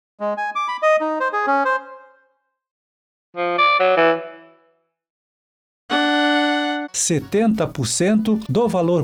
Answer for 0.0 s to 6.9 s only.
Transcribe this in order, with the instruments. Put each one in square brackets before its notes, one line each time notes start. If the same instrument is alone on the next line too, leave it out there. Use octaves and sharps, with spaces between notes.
[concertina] G#3
G#5
D6
B5
D#5
D#4
C5
G#4
C#4
C5
[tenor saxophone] F3
D5
F#3
E3
[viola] D4 F#5